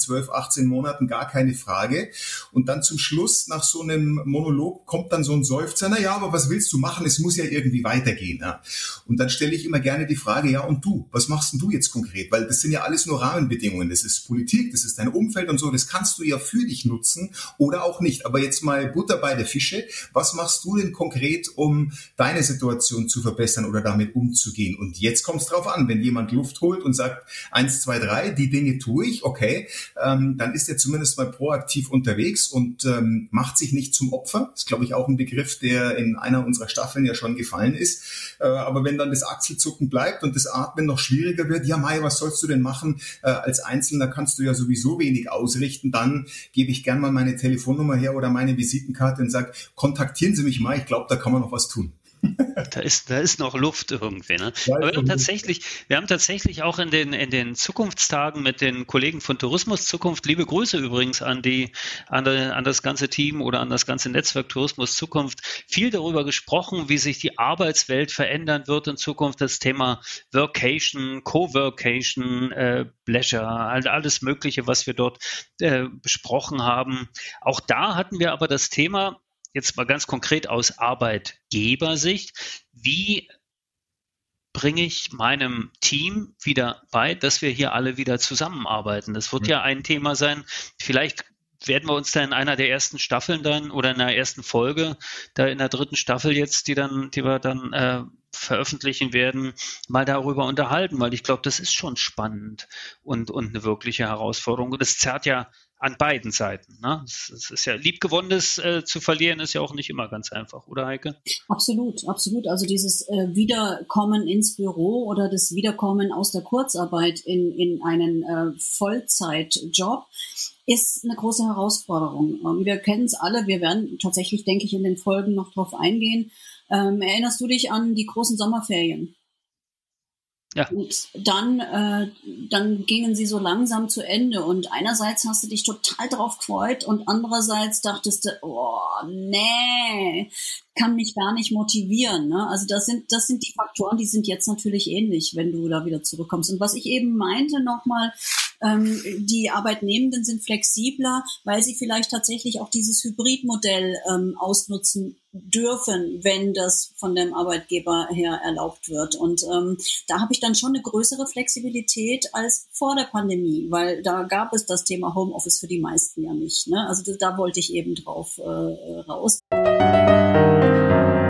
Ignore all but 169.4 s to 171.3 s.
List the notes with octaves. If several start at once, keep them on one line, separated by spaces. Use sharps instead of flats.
F#3 E5
D#5
G2 F#5
E5
G2 D#5
D#3
C4
F#2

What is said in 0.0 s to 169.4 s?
12, 18 Monaten, gar keine Frage. Und dann zum Schluss, nach so einem Monolog, kommt dann so ein Seufzer, na ja, aber was willst du machen? Es muss ja irgendwie weitergehen. Ja? Und dann stelle ich immer gerne die Frage, ja, und du, was machst denn du jetzt konkret? Weil das sind ja alles nur Rahmenbedingungen. Rahmenbedingungen. Das ist Politik, das ist dein Umfeld und so. Das kannst du ja für dich nutzen oder auch nicht. Aber jetzt mal Butter bei der Fische. Was machst du denn konkret, um deine Situation zu verbessern oder damit umzugehen? Und jetzt kommt es drauf an, wenn jemand Luft holt und sagt, eins, zwei, drei, die Dinge tue ich, okay, ähm, dann ist er zumindest mal proaktiv unterwegs und ähm, macht sich nicht zum Opfer. Das ist, glaube ich, auch ein Begriff, der in einer unserer Staffeln ja schon gefallen ist. Äh, aber wenn dann das Achselzucken bleibt und das Atmen noch schwieriger wird, ja Mai, was sollst du denn machen? Äh, als Einzelner kannst du ja sowieso wenig ausrichten. Dann gebe ich gern mal meine Telefonnummer her oder meine Visitenkarte und sage, kontaktieren Sie mich mal, ich glaube, da kann man noch was tun. da ist, da ist noch Luft irgendwie. Ne? Aber wir haben tatsächlich, wir haben tatsächlich auch in den, in den Zukunftstagen mit den Kollegen von Tourismus Zukunft, liebe Grüße übrigens an die, an, an das ganze Team oder an das ganze Netzwerk Tourismus Zukunft, viel darüber gesprochen, wie sich die Arbeitswelt verändern wird in Zukunft. Das Thema Workation, Co-Workation, äh, Leisure, halt alles Mögliche, was wir dort äh, besprochen haben. Auch da hatten wir aber das Thema, jetzt mal ganz konkret aus Arbeitgebersicht, wie bringe ich meinem Team wieder bei, dass wir hier alle wieder zusammenarbeiten. Das wird ja ein Thema sein. Vielleicht werden wir uns da in einer der ersten Staffeln dann oder in der ersten Folge, da in der dritten Staffel jetzt, die dann, die wir dann äh, veröffentlichen werden, mal darüber unterhalten, weil ich glaube, das ist schon spannend und, und eine wirkliche Herausforderung. Und es zerrt ja an beiden Seiten. Ne? Es, es ist ja liebgewonnenes äh, zu verlieren, ist ja auch nicht immer ganz einfach, oder Heike? Absolut, absolut. Also dieses äh, Wiederkommen ins Büro oder das Wiederkommen aus der Kurzarbeit in, in einen äh, Vollzeitjob ist eine große Herausforderung. Ähm, wir kennen es alle, wir werden tatsächlich, denke ich, in den Folgen noch drauf eingehen. Ähm, erinnerst du dich an die großen Sommerferien? Ja. Und dann, äh, dann gingen sie so langsam zu Ende. Und einerseits hast du dich total drauf gefreut und andererseits dachtest du, oh, nee, kann mich gar nicht motivieren. Ne? Also das sind, das sind die Faktoren, die sind jetzt natürlich ähnlich, wenn du da wieder zurückkommst. Und was ich eben meinte nochmal, ähm, die Arbeitnehmenden sind flexibler, weil sie vielleicht tatsächlich auch dieses Hybridmodell ähm, ausnutzen dürfen, wenn das von dem Arbeitgeber her erlaubt wird. Und ähm, da habe ich dann schon eine größere Flexibilität als vor der Pandemie, weil da gab es das Thema Homeoffice für die meisten ja nicht. Ne? Also da, da wollte ich eben drauf äh, raus.